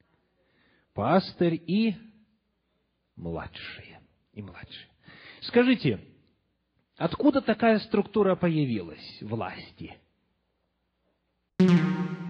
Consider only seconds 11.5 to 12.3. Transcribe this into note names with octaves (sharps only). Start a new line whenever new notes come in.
F#3
F3
D#3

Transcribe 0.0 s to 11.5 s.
пастырь и младшие. И младшие. Скажите, откуда такая структура появилась власти?